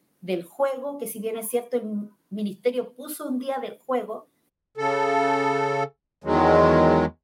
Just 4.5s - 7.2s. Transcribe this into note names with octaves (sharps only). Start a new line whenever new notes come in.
C#3 A4
E2 D#3 F#3 G#3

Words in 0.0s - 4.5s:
del Juego, que si bien es cierto, el Ministerio puso un Día del Juego,